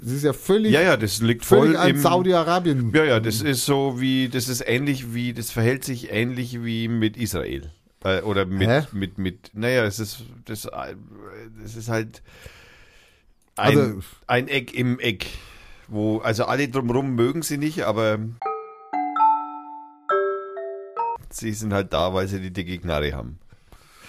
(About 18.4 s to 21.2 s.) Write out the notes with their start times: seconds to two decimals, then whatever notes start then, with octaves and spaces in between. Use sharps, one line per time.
18.42 A4 G5
18.93 D4 F#5
19.16 A5 E6
20.09 G4 D5 E6
20.57 E5
20.97 A#4 A#5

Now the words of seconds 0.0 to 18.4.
Das ist ja völlig, Ja, ja, das liegt voll an im... Saudi-Arabien. Ja, ja, das ist so wie, das ist ähnlich wie, das verhält sich ähnlich wie mit Israel. Äh, oder mit, Hä? mit, mit, naja, es ist, das, äh, das ist halt ein, Also- ein Eck im Eck. Wo, also alle drumherum mögen sie nicht, aber